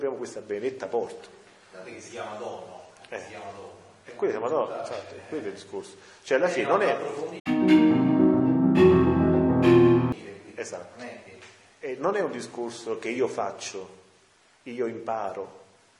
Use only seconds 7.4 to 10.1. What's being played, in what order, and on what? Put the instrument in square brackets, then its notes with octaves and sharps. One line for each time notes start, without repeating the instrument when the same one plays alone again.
[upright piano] D#3 [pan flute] B3
[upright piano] F#3
[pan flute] D#4
[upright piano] A#3
C3
D#3
F#3
C3
E3
G3
[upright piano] F2 [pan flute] F#4
[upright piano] C3
E3
G#3
C4
B2
[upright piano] B2 [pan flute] F4